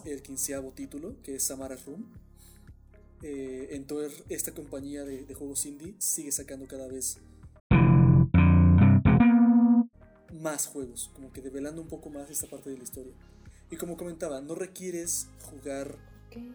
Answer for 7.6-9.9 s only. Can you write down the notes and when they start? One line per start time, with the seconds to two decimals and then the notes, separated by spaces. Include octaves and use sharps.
7.71 F1 D3 E3
8.34 F2 D3
8.81 G2 C3
9.05 E1 C3 G#3
9.20 A#3 B3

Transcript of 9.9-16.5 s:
más juegos, como que develando un poco más esta parte de la historia. Y como comentaba, no requieres jugar